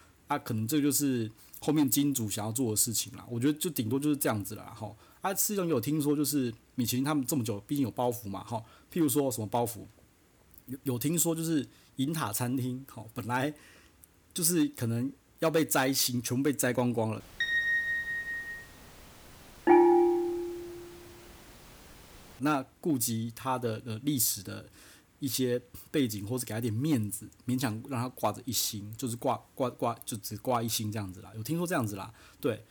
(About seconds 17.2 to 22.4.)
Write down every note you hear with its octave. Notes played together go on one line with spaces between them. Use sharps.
A#6
D#4 F4 G5 G#5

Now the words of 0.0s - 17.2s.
啊，可能这就是后面金主想要做的事情啦。我觉得就顶多就是这样子了，哈。啊，实际上有听说，就是米其林他们这么久，毕竟有包袱嘛，哈。譬如说什么包袱，有有听说就是银塔餐厅，哈，本来就是可能要被摘星，全部被摘光光了。